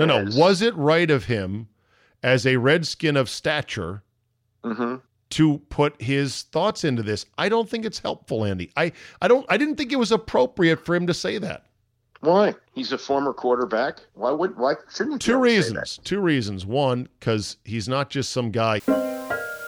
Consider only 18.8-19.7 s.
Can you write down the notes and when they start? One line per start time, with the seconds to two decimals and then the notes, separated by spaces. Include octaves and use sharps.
18.88 C4 B4 D#5 C6
19.30 A#4 D5 F5 F6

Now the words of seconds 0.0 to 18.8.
No, no. Was it right of him as a redskin of stature Mhm. to put his thoughts into this? I don't think it's helpful, Andy. I, I don't I didn't think it was appropriate for him to say that. Why? He's a former quarterback. Why would why shouldn't he Two be able to say reasons. Two reasons. One, because he's not just some guy.